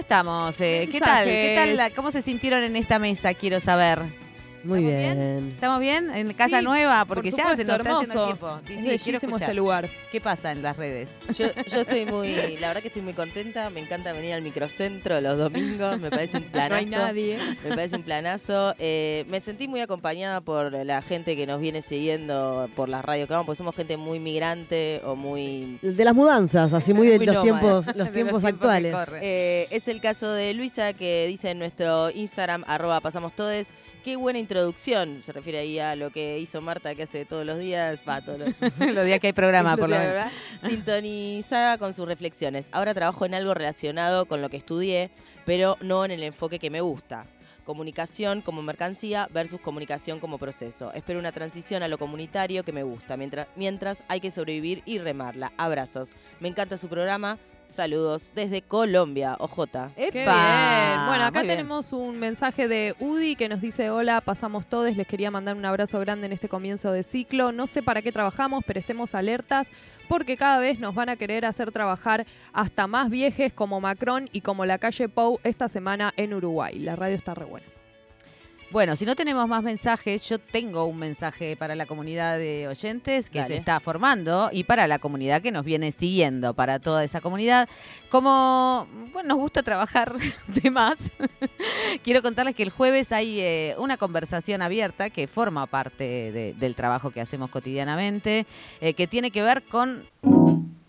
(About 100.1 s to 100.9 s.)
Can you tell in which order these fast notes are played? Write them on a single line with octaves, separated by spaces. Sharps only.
C#4 B3 F#3 D#4 E3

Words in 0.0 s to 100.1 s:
estamos? Eh, ¿Qué tal? ¿Qué tal? la- ¿Cómo se sintieron en esta mesa? Quiero saber. Muy bien. ¿Estamos bien? ¿En casa Sí, nueva? por Porque ya se nos está haciendo hermoso. tiempo. Sí, Es quiero este lugar. ¿Qué pasa en las redes? Yo, yo estoy muy, la verdad que estoy muy contenta, me encanta venir al microcentro los domingos, me parece un planazo. No hay nadie. Me parece un planazo. Eh, me sentí muy acompañada por la gente que nos viene siguiendo por las radios que vamos, porque somos gente muy migrante o muy... De las mudanzas, así muy de Muy los nómada. tiempos, De los los tiempos actuales. Eh, es el caso de Luisa que dice en nuestro Instagram, arroba pasamos todes, qué buena introducción. Se refiere ahí a lo que hizo Marta que hace todos los días, va, todos los, Los días que hay programa, por lo menos. Sintonizada con sus reflexiones. Ahora trabajo en algo relacionado con lo que estudié, pero no en el enfoque que me gusta. Comunicación como mercancía versus comunicación como proceso. Espero una transición a lo comunitario que me gusta, mientras, mientras hay que sobrevivir y remarla. Abrazos. Me encanta su programa. Saludos desde Colombia, OJ. Qué bien. Bueno, acá Muy bien. tenemos un mensaje de Udi que nos dice, hola, pasamos todos, les quería mandar un abrazo grande en este comienzo de ciclo. No sé para qué trabajamos, pero estemos alertas porque cada vez nos van a querer hacer trabajar hasta más viejes como Macron y como la calle Pou esta semana en Uruguay. La radio está re buena. Bueno, si no tenemos más mensajes, yo tengo un mensaje para la comunidad de oyentes que Dale. se está formando y para la comunidad que nos viene siguiendo, para toda esa comunidad. Como bueno, nos gusta trabajar de más, quiero contarles que el jueves hay eh, una conversación abierta que forma parte de- del trabajo que hacemos cotidianamente, eh, que tiene que ver con